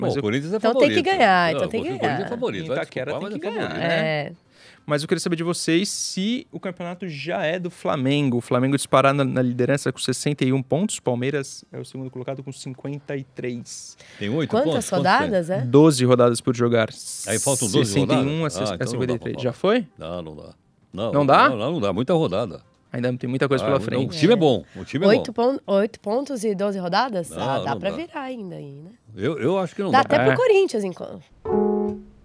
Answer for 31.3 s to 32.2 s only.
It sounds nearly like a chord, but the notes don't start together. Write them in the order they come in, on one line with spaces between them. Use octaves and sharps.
A4 F#4 G#3